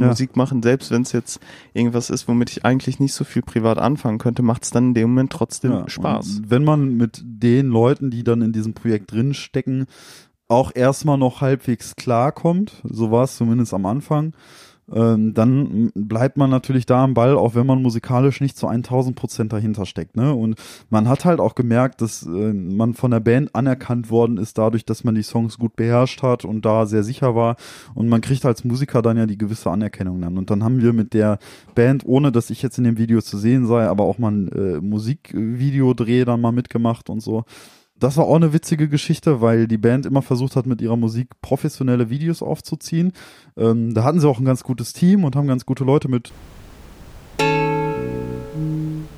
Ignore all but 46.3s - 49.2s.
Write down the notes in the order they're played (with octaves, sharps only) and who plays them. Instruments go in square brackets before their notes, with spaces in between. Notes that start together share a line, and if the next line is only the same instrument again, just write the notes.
[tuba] D#3 [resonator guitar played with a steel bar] C#4 A4
[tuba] B1
D#3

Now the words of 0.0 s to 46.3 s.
Musik machen, selbst wenn es jetzt irgendwas ist, womit ich eigentlich nicht so viel privat anfangen könnte, macht es dann in dem Moment trotzdem Ja, Spaß. und Wenn man mit den Leuten, die dann in diesem Projekt drin stecken, auch erstmal noch halbwegs klarkommt, so war es zumindest am Anfang, ähm, dann bleibt man natürlich da am Ball, auch wenn man musikalisch nicht zu 1000 Prozent dahinter steckt. Ne? Und man hat halt auch gemerkt, dass äh, man von der Band anerkannt worden ist, dadurch, dass man die Songs gut beherrscht hat und da sehr sicher war. Und man kriegt als Musiker dann ja die gewisse Anerkennung dann. Und dann haben wir mit der Band, ohne dass ich jetzt in dem Video zu sehen sei, aber auch mal ein äh, Musikvideodreh dann mal mitgemacht und so. Das war auch eine witzige Geschichte, weil die Band immer versucht hat, mit ihrer Musik professionelle Videos aufzuziehen. Ähm, da hatten sie auch ein ganz gutes Team und haben ganz gute Leute mit.